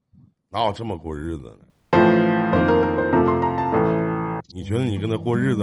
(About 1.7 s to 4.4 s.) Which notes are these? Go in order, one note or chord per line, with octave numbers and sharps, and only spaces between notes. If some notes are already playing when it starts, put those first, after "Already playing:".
A1 A2 F3 C5
F2 D#3 A#3 C5
A#4
A#4
C5
F2 C3 F3 A3 A#5
C6
A#5
A5
A1 A2 A3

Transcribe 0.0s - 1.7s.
哪有这么过日子的？